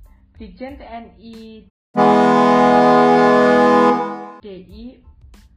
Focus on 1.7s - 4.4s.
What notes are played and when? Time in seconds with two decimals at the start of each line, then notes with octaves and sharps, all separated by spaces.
1.97 E3 G#3 B3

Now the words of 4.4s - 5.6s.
DI